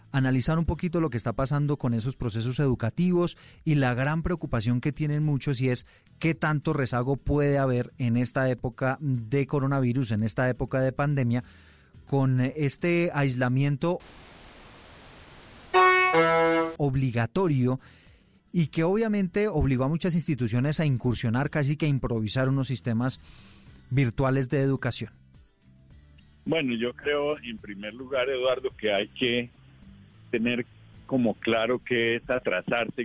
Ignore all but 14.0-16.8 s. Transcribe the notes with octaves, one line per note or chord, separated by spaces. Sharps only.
F#4
E3